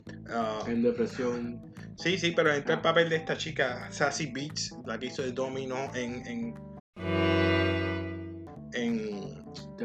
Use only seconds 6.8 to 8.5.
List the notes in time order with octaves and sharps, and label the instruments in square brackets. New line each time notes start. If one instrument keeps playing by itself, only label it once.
[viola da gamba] F#2 E3 B4